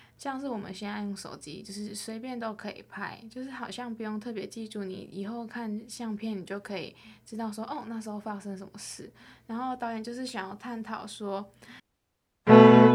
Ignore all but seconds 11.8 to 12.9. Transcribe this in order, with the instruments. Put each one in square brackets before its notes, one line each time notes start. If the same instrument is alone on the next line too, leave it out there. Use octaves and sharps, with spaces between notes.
[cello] B2 [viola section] A3 B4